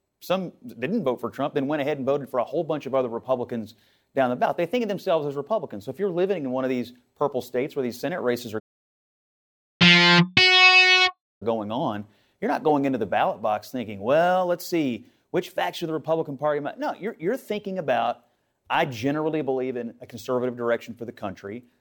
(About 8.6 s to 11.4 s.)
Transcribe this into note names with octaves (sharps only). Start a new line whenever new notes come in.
F3
F#4